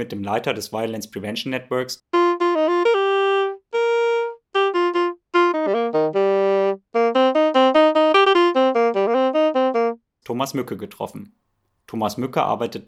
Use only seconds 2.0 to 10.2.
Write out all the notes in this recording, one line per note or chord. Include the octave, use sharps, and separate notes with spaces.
F4
F4
D#4
F4
A#4
G4
A#4
G4
F4
F4
F4
D#4
G3
A#3
D#3
G3
A#3
C4
D#4
C4
D#4
D#4
G4
G4
F4
C4
A#3
G3
A#3
C4
D#4
C4
A#3